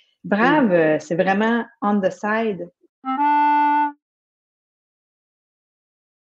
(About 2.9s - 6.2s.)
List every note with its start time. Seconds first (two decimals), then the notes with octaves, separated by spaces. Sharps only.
3.06 C4
3.18 D4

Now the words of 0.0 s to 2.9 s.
Brave, euh, c'est vraiment on the side.